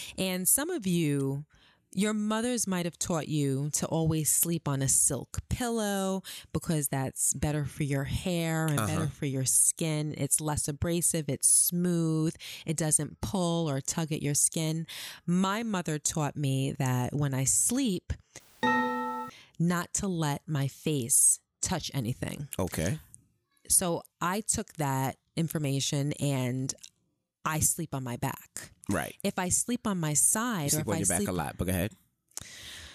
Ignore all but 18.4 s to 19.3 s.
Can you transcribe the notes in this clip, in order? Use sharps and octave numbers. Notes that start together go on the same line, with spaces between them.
B3 A5 E6 A#6